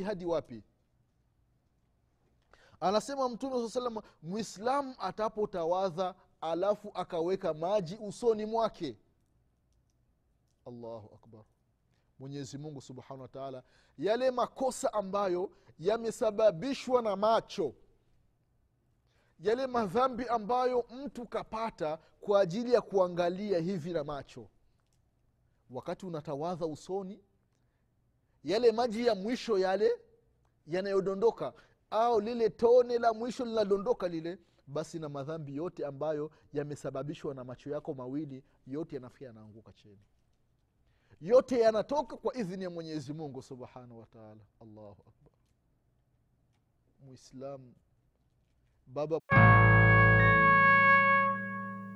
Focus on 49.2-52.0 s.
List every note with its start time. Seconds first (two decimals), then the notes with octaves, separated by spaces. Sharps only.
49.31 A1 G3 C#5
50.19 A#6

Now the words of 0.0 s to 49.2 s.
hadi wapi. Anasema mtume saa salama mwislam atapotawadha alafu akaweka maji usoni mwake. Allahu akbar mwenyezi mungu subhanahu wa taala yale makosa ambayo yamesababishwa na macho yale madhambi ambayo mtu kapata kwa ajili ya kuangalia hivi na macho. Wakati unatawadha usoni yale maji ya mwisho yale yanayodondoka au lile tone la mwisho linadondoka lile basi na madhambi yote ambayo yamesababishwa na macho yako mawili yote yanafika yanaanguka chini yote yanatoka kwa idhini ya mwenyezi mungu subhanahu wataala allahu akbar. Muislamu baba